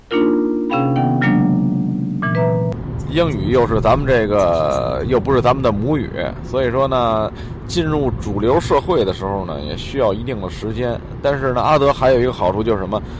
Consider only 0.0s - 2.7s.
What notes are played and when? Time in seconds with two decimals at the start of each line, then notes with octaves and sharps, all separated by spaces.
0.11 A#3 D4 D#4 F4 A#4
0.70 C3 C#4 G#4 F5 G5 B5
0.96 D#3 B3 F#5 G5
1.21 C#3 F#3 G#3 A#3 D4
2.22 A#2 E3
2.35 B4 E5 A#5